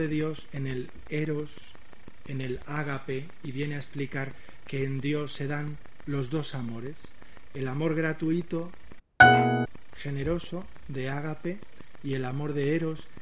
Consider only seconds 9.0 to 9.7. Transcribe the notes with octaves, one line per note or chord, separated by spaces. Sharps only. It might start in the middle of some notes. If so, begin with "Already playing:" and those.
B2 A#3 E4 G#4 F#5 F#6